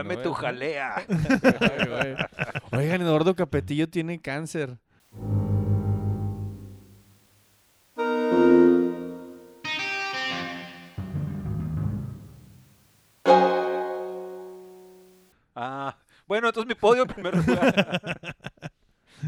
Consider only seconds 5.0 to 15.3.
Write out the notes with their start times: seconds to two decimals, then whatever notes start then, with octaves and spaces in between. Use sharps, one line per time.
5.15 G#1 G2
7.97 B3 D#4 A#4
8.31 F2
9.65 D#4
9.79 G4
10.14 C4
10.30 F2
10.98 F#2
11.14 D3 F3 A3
11.27 D2 G3
11.45 G#1
11.59 D#2
11.79 C2 G#2 G3
13.26 F#3 F#4 C5 D#5 G#5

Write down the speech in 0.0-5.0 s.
Dame tu jalea. Oigan, Eduardo Capetillo tiene cáncer.